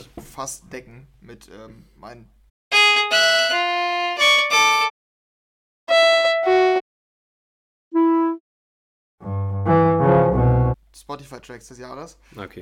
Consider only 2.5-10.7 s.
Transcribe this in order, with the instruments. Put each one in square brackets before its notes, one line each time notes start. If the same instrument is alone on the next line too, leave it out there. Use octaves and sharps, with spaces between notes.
[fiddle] G#4
E5 F#6
F4
D5 C#6
A4 D6
[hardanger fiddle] E5
F#4
[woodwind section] E4
[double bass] G2
E3
C#3 F3
C2 B2